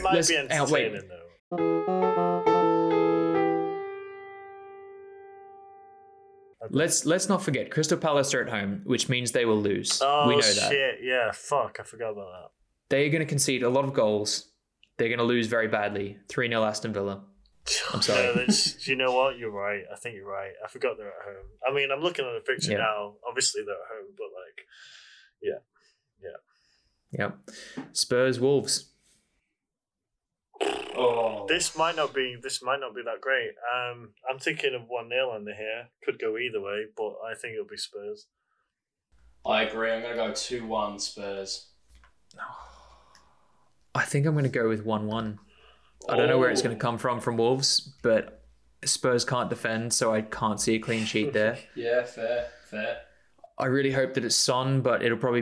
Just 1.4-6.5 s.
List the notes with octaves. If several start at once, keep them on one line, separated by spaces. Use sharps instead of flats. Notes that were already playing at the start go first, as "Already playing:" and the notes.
F3
E3 G#4
F#3
A4
F3
E3 A4
F3
E3
G#4
G4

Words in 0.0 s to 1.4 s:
might be oh, wait. entertaining though.